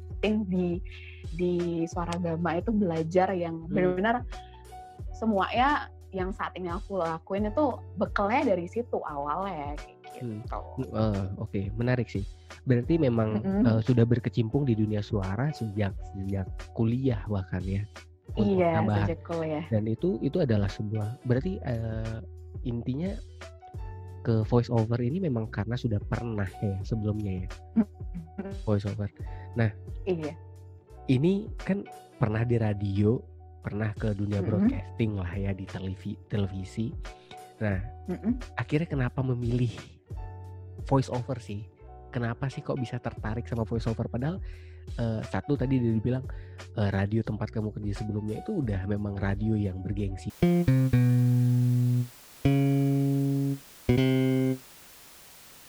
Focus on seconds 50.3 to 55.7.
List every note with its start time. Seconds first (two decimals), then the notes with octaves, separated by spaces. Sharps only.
50.43 F3
50.68 C3
50.93 B2
52.45 C#3
53.89 B2
53.98 C3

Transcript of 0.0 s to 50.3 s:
penting di di suara gama itu belajar yang hmm. benar-benar semuanya yang saat ini aku lakuin itu bekelnya dari situ awalnya hmm. gitu. Hmm. Uh, Oke, okay. menarik sih. Berarti memang mm-hmm. uh, sudah berkecimpung di dunia suara sejak sejak kuliah bahkan ya. Iya, sejak kuliah. Dan itu itu adalah sebuah berarti uh, intinya ke voice over ini memang karena sudah pernah ya sebelumnya ya. voice over. Nah, iya. Ini kan pernah di radio pernah ke dunia mm -hmm. broadcasting lah ya di televi televisi. Nah, mm -hmm. akhirnya kenapa memilih voice over sih? kenapa sih kok bisa tertarik sama voice over padahal uh, satu tadi dia bilang uh, radio tempat kamu kerja sebelumnya itu udah memang radio yang bergengsi